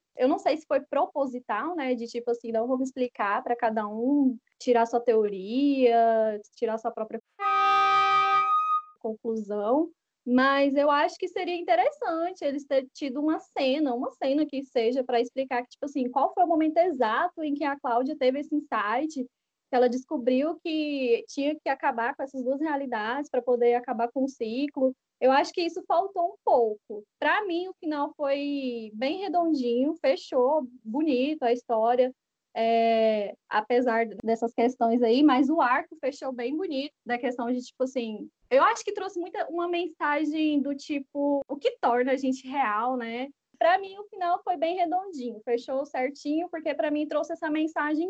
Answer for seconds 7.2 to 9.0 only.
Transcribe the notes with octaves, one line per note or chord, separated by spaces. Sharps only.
G4 D#6